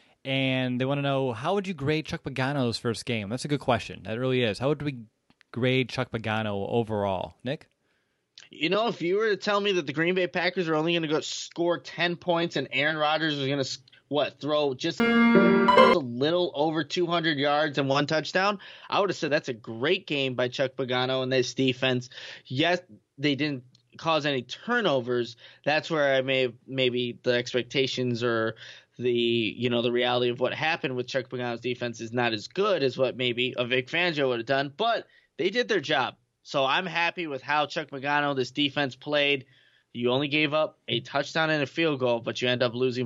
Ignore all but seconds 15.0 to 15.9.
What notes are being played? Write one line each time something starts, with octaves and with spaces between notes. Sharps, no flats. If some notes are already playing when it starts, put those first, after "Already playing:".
Already playing: A#3
G3
B5
A#3 C5 C6